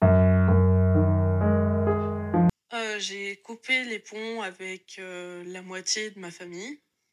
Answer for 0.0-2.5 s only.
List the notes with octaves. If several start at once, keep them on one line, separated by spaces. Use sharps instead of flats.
F#2
F#2
D#3
G#3
G#4
F3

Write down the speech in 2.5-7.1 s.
Euh, j'ai coupé les ponts avec euh, la moitié de ma famille,